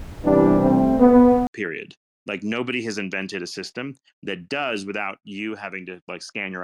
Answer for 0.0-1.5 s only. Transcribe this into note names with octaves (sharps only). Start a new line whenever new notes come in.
C2 C3 E3 G3 B3 D4
A3 C4
B3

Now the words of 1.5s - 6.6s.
Period. Like nobody has invented a system that does without you having to like scan your